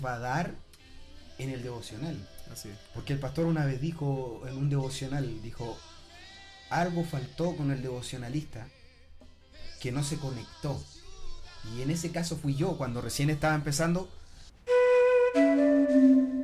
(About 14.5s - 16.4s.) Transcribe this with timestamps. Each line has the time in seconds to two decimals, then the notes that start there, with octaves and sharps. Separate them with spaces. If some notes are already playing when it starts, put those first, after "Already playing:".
14.68 B4
15.35 C#4 E5
15.56 D5
15.89 C4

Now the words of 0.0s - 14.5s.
va a dar en el devocional. Porque el pastor una vez dijo en un devocional, dijo, algo faltó con el devocionalista que no se conectó. Y en ese caso fui yo, cuando recién estaba empezando,